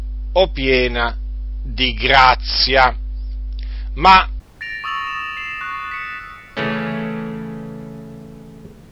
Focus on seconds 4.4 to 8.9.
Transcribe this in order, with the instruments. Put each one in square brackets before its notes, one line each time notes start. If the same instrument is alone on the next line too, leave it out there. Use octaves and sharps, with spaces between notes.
[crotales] A6 A#6 D7 F7
C#6 D#6 E6 A6 F7 F#7
E7 F7
C7 E7 F#7
C#6 F#6 A6 C7
B6 C#7
[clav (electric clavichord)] C#3 E3 A3 C#4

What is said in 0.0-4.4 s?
o piena di grazia. Ma